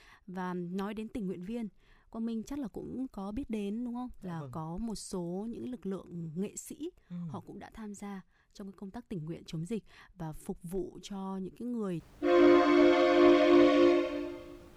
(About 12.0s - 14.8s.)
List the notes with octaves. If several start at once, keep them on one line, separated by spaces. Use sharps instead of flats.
D4 F4 C5 D#5 C#6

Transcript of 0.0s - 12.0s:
và nói đến tình nguyện viên Quang Minh chắc là cũng có biết đến đúng không Dạ là vâng. có một số những lực lượng nghệ sĩ Ừ. họ cũng đã tham gia trong cái công tác tình nguyện chống dịch và phục vụ cho những cái người